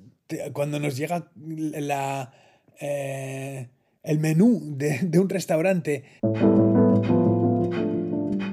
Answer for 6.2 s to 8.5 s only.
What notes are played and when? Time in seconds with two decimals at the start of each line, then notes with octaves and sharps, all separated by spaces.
6.23 A2
6.40 G3 B3 E4 A4
6.57 A2
6.74 G3 B3 E4 A4
6.91 A2
7.09 F3 B3 F4
7.25 A2
7.43 F3 B3 F4
7.59 F3
7.77 A3 D4
7.94 F3
8.11 A3 D4
8.28 G3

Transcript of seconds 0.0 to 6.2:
cuando nos llega la, eh, el menú de, un restaurante